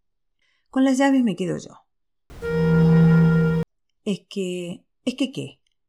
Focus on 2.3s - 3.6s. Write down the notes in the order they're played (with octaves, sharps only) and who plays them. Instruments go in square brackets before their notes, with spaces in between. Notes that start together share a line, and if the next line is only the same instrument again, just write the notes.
[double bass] D#2 E3 [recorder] A#4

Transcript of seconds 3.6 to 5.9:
Es que... ¿Es que qué?